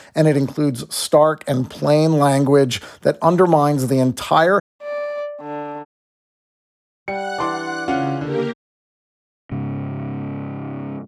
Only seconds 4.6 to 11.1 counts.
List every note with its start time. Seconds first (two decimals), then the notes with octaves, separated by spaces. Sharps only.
4.83 D5
5.41 D3
7.08 G3 F#5 F#6 C#7
7.38 E3 D4 D5 C6 D6
7.88 C#3 C#4 F4 F#5
8.21 D3 A#3 G4 A#4
9.51 G#2 C#3